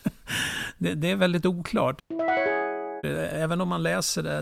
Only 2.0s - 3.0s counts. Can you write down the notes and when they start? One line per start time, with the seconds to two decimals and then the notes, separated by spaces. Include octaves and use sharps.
2.10 E4
2.19 E5
2.28 F#5
2.37 C#5
2.46 G#4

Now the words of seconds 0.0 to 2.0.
det, det är väldigt oklart.